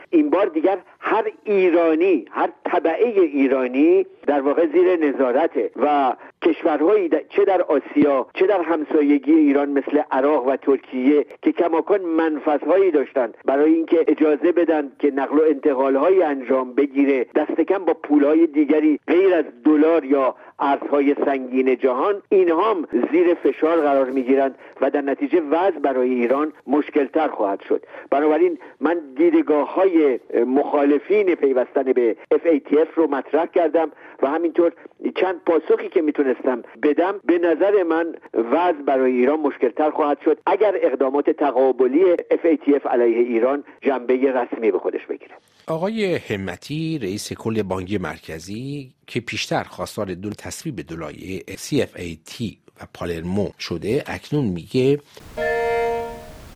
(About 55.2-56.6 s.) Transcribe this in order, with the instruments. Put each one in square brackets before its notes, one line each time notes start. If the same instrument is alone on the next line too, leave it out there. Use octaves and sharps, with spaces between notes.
[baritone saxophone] A#3 [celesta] D#5 A6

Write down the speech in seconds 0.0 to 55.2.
این بار دیگر هر ایرانی هر طبعه ایرانی در واقع زیر نظارته و کشورهایی چه در آسیا چه در همسایگی ایران مثل عراق و ترکیه که کماکان منفذهایی داشتند. برای اینکه اجازه بدن که نقل و انتقالهایی انجام بگیره دست کم با پولهای دیگری غیر از دلار یا ارزهای سنگین جهان اینها هم زیر فشار قرار می‌گیرند و در نتیجه وضع برای ایران مشکلتر خواهد شد. بنابراین من دیدگاه های مخالفین پیوستن به FATF رو مطرح کردم و همینطور چند پاسخی که می‌تونستم بدم به نظر من وضع برای ایران مشکلتر خواهد شد. اگر اقدامات تقابلی FATF علیه ایران جنبه رسمی به خودش بگیره آقای همتی رئیس کل بانک مرکزی که پیشتر خواستار دون تصویب دلایه CFAT و پالرمو شده اکنون میگه